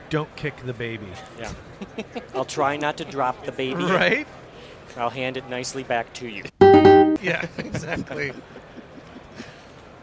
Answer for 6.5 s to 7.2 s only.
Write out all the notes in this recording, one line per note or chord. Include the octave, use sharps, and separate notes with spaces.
G4
D#4
G4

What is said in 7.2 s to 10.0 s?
Yeah, exactly.